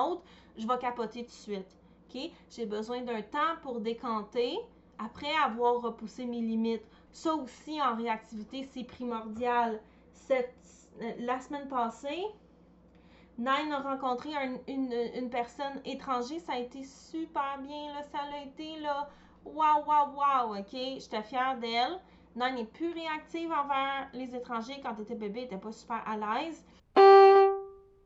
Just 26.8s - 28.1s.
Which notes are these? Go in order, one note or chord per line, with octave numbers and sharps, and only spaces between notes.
G4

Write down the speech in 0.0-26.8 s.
autre, je vais capoter tout de suite. J'ai besoin d'un temps pour décanter après avoir repoussé mes limites. Ça aussi, en réactivité, c'est primordial. Cette, euh, la semaine passée, Nine a rencontré une, une, personne étrangère. Ça a été super bien. Là. Ça a été là. Waouh, waouh, waouh. OK? J'étais fière d'elle. Non, n'est plus réactive envers les étrangers. Quand tu étais bébé, elle n'était pas super à l'aise.